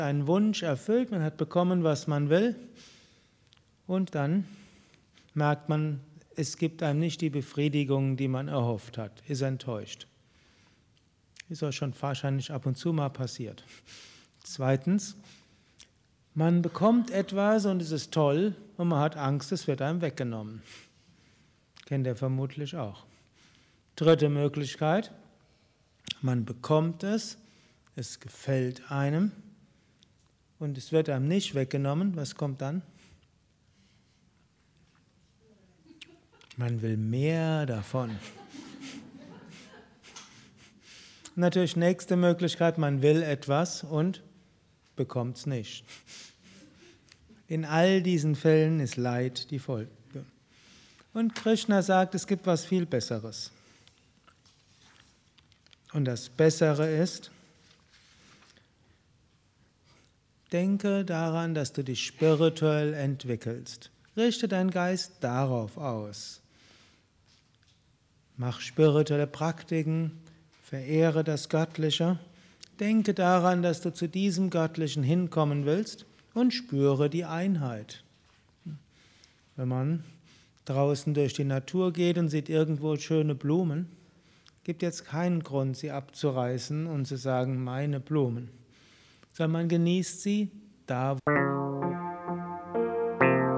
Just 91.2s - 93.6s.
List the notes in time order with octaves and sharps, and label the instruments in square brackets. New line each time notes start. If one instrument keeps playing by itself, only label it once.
[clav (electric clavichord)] D3
[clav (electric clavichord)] C#3 [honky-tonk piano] F3
[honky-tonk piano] F3
F3
A#3
[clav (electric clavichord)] C3 [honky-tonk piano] F3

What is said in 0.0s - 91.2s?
einen Wunsch erfüllt, man hat bekommen, was man will, und dann merkt man, es gibt einem nicht die Befriedigung, die man erhofft hat, ist enttäuscht. Ist auch schon wahrscheinlich ab und zu mal passiert. Zweitens, man bekommt etwas und es ist toll und man hat Angst, es wird einem weggenommen. Kennt ihr vermutlich auch. Dritte Möglichkeit, man bekommt es, es gefällt einem und es wird einem nicht weggenommen. Was kommt dann? Man will mehr davon. Natürlich nächste Möglichkeit, man will etwas und bekommt es nicht. In all diesen Fällen ist Leid die Folge. Und Krishna sagt, es gibt was viel Besseres. Und das Bessere ist, denke daran, dass du dich spirituell entwickelst. Richte deinen Geist darauf aus. Mach spirituelle Praktiken, verehre das Göttliche Denke daran, dass du zu diesem Göttlichen hinkommen willst und spüre die Einheit. Wenn man draußen durch die Natur geht und sieht irgendwo schöne Blumen, gibt jetzt keinen Grund, sie abzureißen und zu sagen, meine Blumen, sondern man genießt sie da,